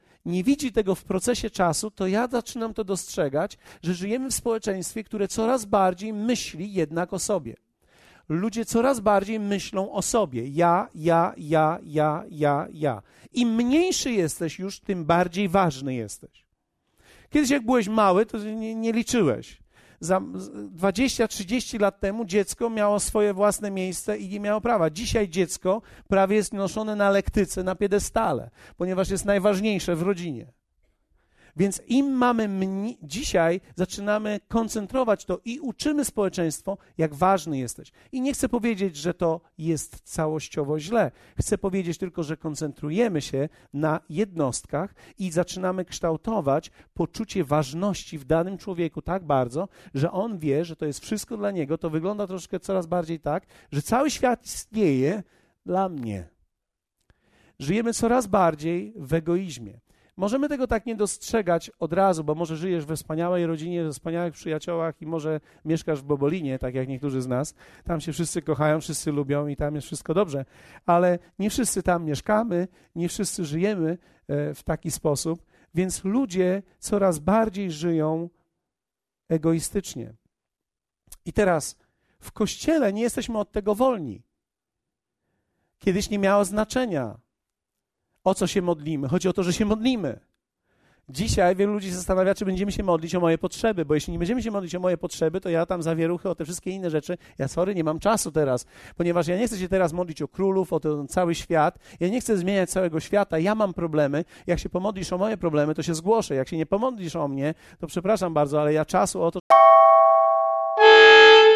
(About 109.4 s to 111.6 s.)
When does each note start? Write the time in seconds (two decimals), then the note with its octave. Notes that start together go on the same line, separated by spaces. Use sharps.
109.50 E5 G5 C#6
110.80 A4 G#5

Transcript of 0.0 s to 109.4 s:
nie widzi tego w procesie czasu, to ja zaczynam to dostrzegać, że żyjemy w społeczeństwie, które coraz bardziej myśli jednak o sobie. Ludzie coraz bardziej myślą o sobie. Ja, ja, ja, ja, ja, ja. Im mniejszy jesteś już, tym bardziej ważny jesteś. Kiedyś jak byłeś mały, to nie, nie liczyłeś. Za 20-30 lat temu dziecko miało swoje własne miejsce i nie miało prawa. Dzisiaj dziecko prawie jest noszone na lektyce, na piedestale, ponieważ jest najważniejsze w rodzinie. Więc im mamy mniej, dzisiaj zaczynamy koncentrować to i uczymy społeczeństwo, jak ważny jesteś. I nie chcę powiedzieć, że to jest całościowo źle. Chcę powiedzieć tylko, że koncentrujemy się na jednostkach i zaczynamy kształtować poczucie ważności w danym człowieku tak bardzo, że on wie, że to jest wszystko dla niego. To wygląda troszkę coraz bardziej tak, że cały świat istnieje dla mnie. Żyjemy coraz bardziej w egoizmie. Możemy tego tak nie dostrzegać od razu, bo może żyjesz we wspaniałej rodzinie, ze wspaniałych przyjaciołach i może mieszkasz w Bobolinie, tak jak niektórzy z nas. Tam się wszyscy kochają, wszyscy lubią i tam jest wszystko dobrze. Ale nie wszyscy tam mieszkamy, nie wszyscy żyjemy e, w taki sposób, więc ludzie coraz bardziej żyją egoistycznie. I teraz w kościele nie jesteśmy od tego wolni. Kiedyś nie miało znaczenia o co się modlimy. Chodzi o to, że się modlimy. Dzisiaj wielu ludzi zastanawia, czy będziemy się modlić o moje potrzeby, bo jeśli nie będziemy się modlić o moje potrzeby, to ja tam zawieruchy, o te wszystkie inne rzeczy, ja sorry, nie mam czasu teraz, ponieważ ja nie chcę się teraz modlić o królów, o ten cały świat, ja nie chcę zmieniać całego świata, ja mam problemy, jak się pomodlisz o moje problemy, to się zgłoszę, jak się nie pomodlisz o mnie, to przepraszam bardzo, ale ja czasu o to,